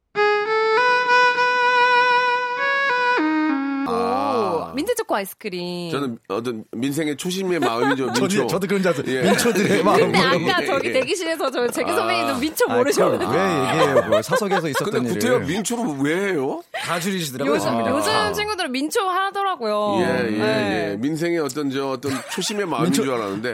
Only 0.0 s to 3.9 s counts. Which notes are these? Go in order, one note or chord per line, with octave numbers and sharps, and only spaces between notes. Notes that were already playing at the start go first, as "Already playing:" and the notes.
G#4
A4
B4
B4
B4
C#5
B4
D#4
C#4